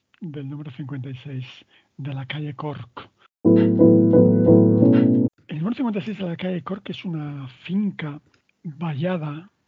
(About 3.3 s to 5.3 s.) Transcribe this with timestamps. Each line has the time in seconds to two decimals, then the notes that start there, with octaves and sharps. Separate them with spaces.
3.44 A2 F#3 B3 E4 B4
3.79 A2 F#3 B3 E4 B4
4.13 A2 F#3 B3 E4 B4
4.46 A2 F#3 B3 E4 B4
4.81 B2 A3 C#4 E4